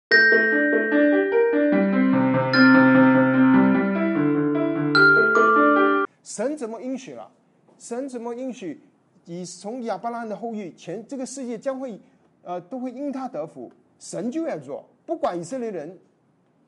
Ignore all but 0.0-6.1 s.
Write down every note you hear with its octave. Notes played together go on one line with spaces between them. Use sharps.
A3 G6 A#6
A3
D4
A3
D4
G4
A#4
D4
G3
C4
C3
C3
C4 F6 A6
C3
C3
C3
C4
G3
G3
E4
D3
D3
E4
D3
G4 F6
A3
A3 D6
D4
G4